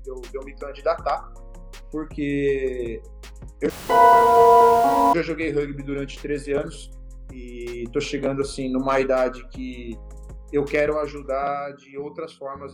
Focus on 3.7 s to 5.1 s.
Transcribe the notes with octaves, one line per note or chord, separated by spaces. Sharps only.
A#3 B4 B5
A#3
A#3
A#3
C#4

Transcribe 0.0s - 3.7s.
eu, de eu me candidatar, porque eu